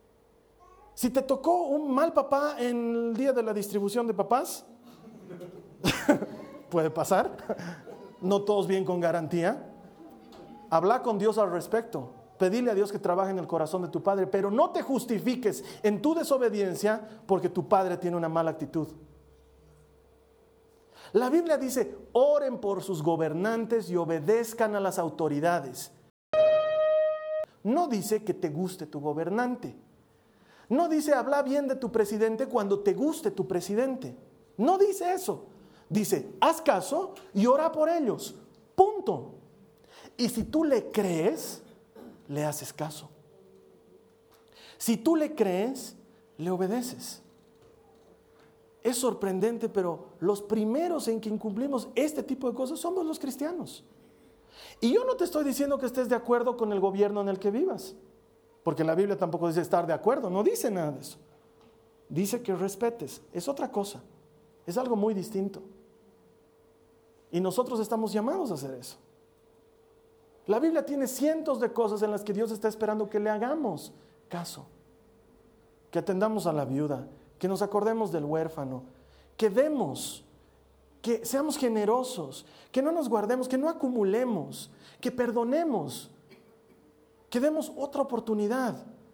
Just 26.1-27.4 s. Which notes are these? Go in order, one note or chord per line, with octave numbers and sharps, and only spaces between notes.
D#5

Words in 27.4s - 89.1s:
No dice que te guste tu gobernante. No dice, habla bien de tu presidente cuando te guste tu presidente. No dice eso. Dice, haz caso y ora por ellos. Punto. Y si tú le crees, le haces caso. Si tú le crees, le obedeces. Es sorprendente, pero los primeros en que incumplimos este tipo de cosas somos los cristianos. Y yo no te estoy diciendo que estés de acuerdo con el gobierno en el que vivas, porque la Biblia tampoco dice estar de acuerdo, no dice nada de eso. Dice que respetes, es otra cosa, es algo muy distinto. Y nosotros estamos llamados a hacer eso. La Biblia tiene cientos de cosas en las que Dios está esperando que le hagamos caso. Que atendamos a la viuda, que nos acordemos del huérfano, que demos, que seamos generosos, que no nos guardemos, que no acumulemos, que perdonemos, que demos otra oportunidad.